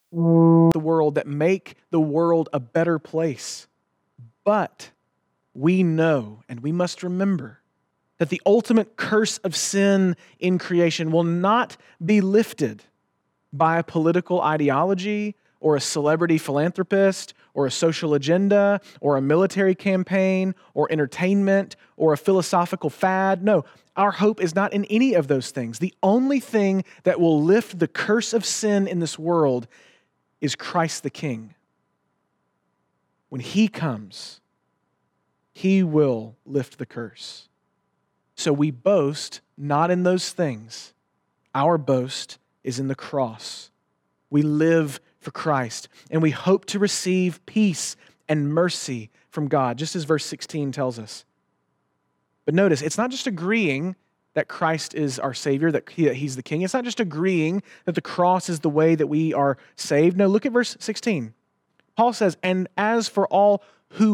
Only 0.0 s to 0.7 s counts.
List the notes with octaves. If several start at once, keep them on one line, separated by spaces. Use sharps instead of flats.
E3